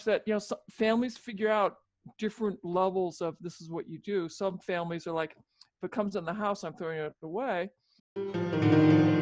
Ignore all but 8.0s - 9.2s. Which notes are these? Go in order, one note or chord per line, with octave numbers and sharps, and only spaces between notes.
G3
F3
D#3
D3
D#3
F3